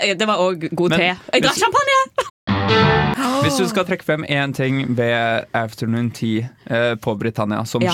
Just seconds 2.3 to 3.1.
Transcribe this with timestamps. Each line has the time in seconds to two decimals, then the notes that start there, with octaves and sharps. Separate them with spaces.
2.49 G2
2.68 A3
2.82 D2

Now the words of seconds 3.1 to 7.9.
Hvis du skal trekke frem én ting ved Afternoon Tea eh, på Britannia som Ja.